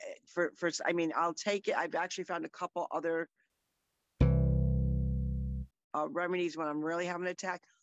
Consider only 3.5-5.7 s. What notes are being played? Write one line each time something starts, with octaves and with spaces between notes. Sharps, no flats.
C2 E3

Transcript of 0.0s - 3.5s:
for, for, I mean, I'll take it. I've actually found a couple other